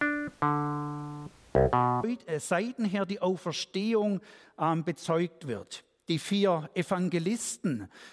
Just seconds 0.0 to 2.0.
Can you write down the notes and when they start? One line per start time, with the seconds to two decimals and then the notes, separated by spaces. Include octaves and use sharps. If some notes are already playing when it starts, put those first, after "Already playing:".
0.01 D4
0.42 D3
1.55 C2
1.73 B2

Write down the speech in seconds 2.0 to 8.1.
äh, Seiten her die Auferstehung ähm, bezeugt wird. Die vier Evangelisten